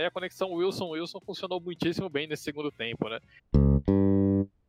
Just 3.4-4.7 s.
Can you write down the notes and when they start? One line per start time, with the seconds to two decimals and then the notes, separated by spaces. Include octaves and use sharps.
3.54 C#2
3.88 G2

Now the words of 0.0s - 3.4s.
E a conexão Wilson-Wilson funcionou muitíssimo bem nesse segundo tempo, né?